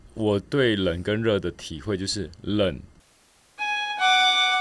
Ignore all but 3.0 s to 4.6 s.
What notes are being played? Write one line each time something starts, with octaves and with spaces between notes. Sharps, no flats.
G#5
F#5 D6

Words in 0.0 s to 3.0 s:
我对冷跟热的体会就是，冷